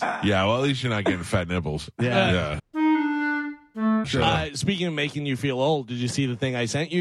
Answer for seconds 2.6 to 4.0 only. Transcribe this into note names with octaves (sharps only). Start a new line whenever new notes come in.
D#4
D4
A3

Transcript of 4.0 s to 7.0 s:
sure. Uh, speaking of making you feel old, did you see the thing I sent you